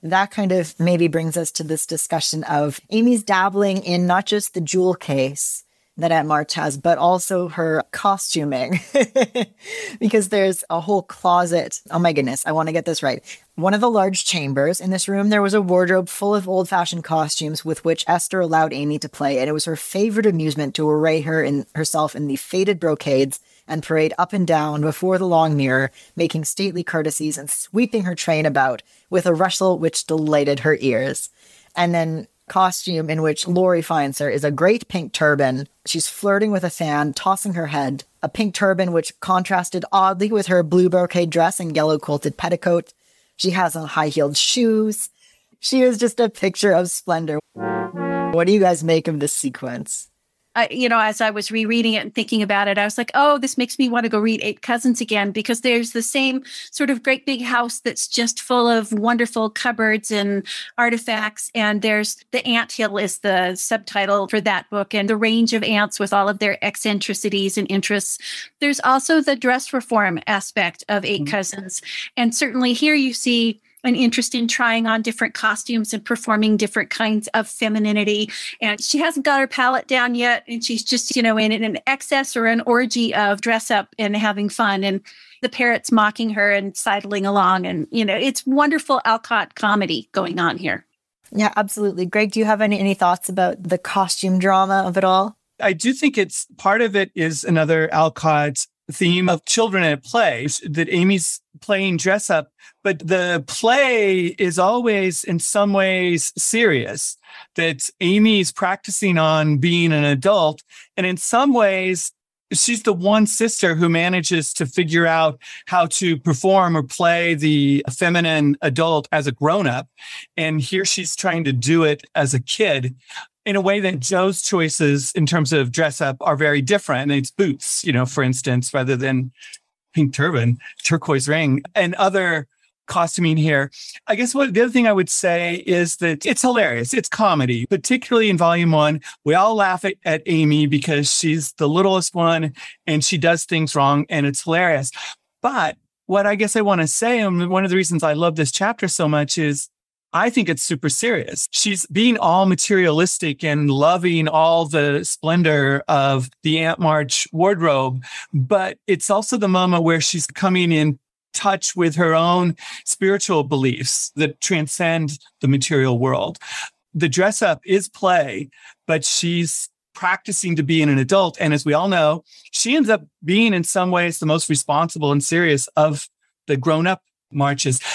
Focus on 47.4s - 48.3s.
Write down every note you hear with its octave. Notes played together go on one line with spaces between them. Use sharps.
A2 F#3 A#3 F4 G4
F3 A#3 C#4